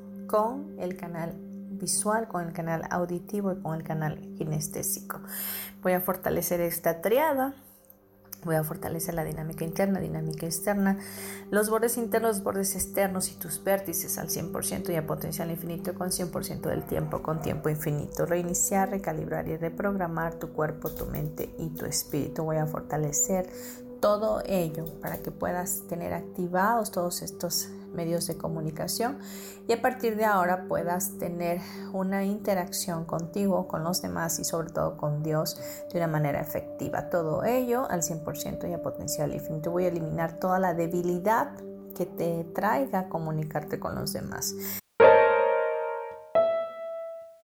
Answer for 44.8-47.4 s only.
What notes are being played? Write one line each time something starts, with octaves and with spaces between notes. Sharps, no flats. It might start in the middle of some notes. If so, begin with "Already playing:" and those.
A#4 C5 C#5 D#5 A5
E5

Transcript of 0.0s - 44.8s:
con el canal visual, con el canal auditivo y con el canal kinestésico. Voy a fortalecer esta triada Voy a fortalecer la dinámica interna, dinámica externa, los bordes internos, bordes externos y tus vértices al 100% y a potencial infinito con 100% del tiempo, con tiempo infinito. Reiniciar, recalibrar y reprogramar tu cuerpo, tu mente y tu espíritu. Voy a fortalecer todo ello para que puedas tener activados todos estos medios de comunicación y a partir de ahora puedas tener una interacción contigo, con los demás y sobre todo con Dios de una manera efectiva. Todo ello al 100% y a potencial infinito. Voy a eliminar toda la debilidad que te traiga comunicarte con los demás.